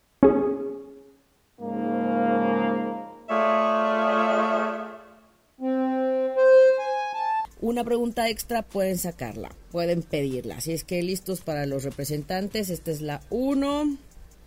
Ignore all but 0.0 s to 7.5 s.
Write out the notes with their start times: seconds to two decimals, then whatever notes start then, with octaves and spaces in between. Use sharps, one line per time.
0.23 C#4 G#4
1.61 G#2 C#3 F3 A#3
3.30 A3 F4 G#4 C#5 D5 E5
5.61 C4
6.37 C5
6.79 G#5
7.14 A5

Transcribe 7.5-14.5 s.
una pregunta extra, pueden sacarla, pueden pedirla. Así es que listos para los representantes. Esta es la 1,